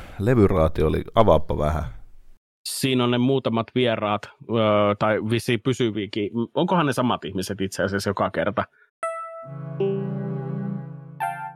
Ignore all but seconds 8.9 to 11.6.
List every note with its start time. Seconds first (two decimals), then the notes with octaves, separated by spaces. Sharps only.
9.03 E5
9.45 C#3 E3
9.80 G3
11.20 F5 G5 A5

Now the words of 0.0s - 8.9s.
levyraati oli? Avaappa vähän. Siinä on ne muutamat vieraat, öö, tai visi pysyviäkin. Onkohan ne samat ihmiset itse asiassa joka kerta